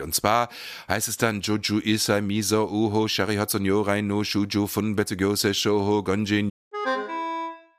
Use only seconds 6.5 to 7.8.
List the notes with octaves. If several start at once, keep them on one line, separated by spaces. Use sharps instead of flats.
G#4
C4
G#3
E4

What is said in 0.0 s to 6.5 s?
Und zwar heißt es dann Joju Isa Miso Uho Sharihatsu Nyorai no Shuju Fun Betsugyose Shoho Gonjin